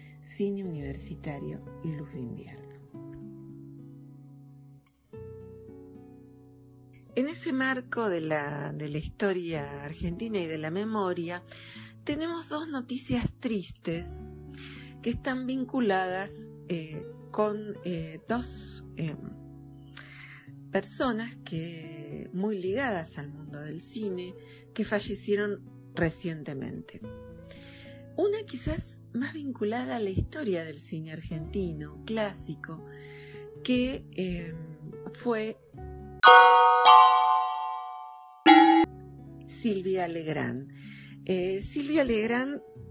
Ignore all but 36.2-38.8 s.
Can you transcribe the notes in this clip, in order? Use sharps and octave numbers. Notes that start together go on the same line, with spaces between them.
B4 F#5 A#5 C#6 D#6 F#6
F#5 A5 C6 D6
D#4 E4 G5 G#5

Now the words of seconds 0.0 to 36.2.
Cine Universitario Luz de Invierno. En ese marco de la, de la historia argentina y de la memoria, tenemos dos noticias tristes que están vinculadas eh, con eh, dos eh, personas que muy ligadas al mundo del cine que fallecieron recientemente. Una quizás más vinculada a la historia del cine argentino clásico, que fue